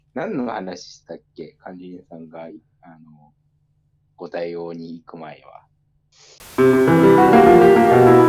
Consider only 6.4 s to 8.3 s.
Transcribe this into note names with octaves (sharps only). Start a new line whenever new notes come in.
C3
C3
E3
G3
F#4
A#3
F3
G4
A#3
B2
E4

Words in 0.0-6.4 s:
何の話したっけ？管理人さんが、あの、ご対応に行く前は。